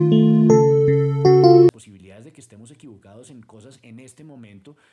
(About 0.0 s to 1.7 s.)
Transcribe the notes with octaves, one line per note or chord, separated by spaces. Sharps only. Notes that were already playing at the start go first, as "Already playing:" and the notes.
Already playing: D#3 A3 F4
A3
C#3 A4
C#3
C#3 F#4
F4